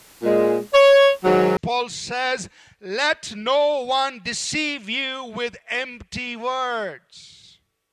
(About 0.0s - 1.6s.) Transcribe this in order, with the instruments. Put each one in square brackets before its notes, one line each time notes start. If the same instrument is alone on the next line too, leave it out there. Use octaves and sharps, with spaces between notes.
[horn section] A#2 G#3
C#5
G#2 D#3 F#3